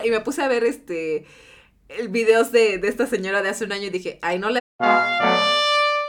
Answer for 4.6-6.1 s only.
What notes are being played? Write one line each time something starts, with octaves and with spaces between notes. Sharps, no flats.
B2 G#3 F5
B2 F#3 A3 D5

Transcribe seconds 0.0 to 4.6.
Y me puse a ver este, el videos de, de, esta señora de hace un año y dije, ay, no le